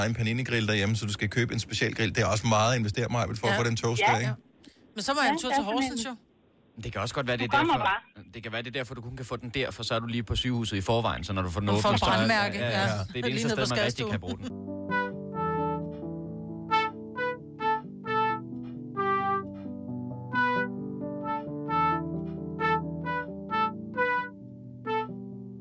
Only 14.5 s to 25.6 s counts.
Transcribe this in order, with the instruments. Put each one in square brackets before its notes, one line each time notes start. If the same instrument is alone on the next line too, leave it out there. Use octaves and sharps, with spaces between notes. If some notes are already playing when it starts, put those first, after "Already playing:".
Already playing: [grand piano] G2 G3 B3
D4
[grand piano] G3 [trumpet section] B4
[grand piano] D3
[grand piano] E2 [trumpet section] A4
[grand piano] D4
A3
E3
A2
E4
[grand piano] D4 [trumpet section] A4
[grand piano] A3
[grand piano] D3 [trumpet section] B4
[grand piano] D3
[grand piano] B3 [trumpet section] A4
[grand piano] G3
[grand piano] B2 [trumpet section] A4
[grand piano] E4
B3
D3
[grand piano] G2 [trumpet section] G4
[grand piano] G2
D4
B3
B2
B2
[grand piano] B3 [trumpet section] B4
[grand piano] G3
D3
D4
[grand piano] A3 [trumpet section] A4
[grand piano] D3
[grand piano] E2 [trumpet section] A4
[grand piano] E4
G3
D3
[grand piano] E2 [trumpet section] A4
[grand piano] D4
[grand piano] D4 [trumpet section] B4
[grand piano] G3
[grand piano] A2 [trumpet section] A4
[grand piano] A2
[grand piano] D4 [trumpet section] B4
[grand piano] G3
B2
B2
[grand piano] B3 [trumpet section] A4
[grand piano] G3
B2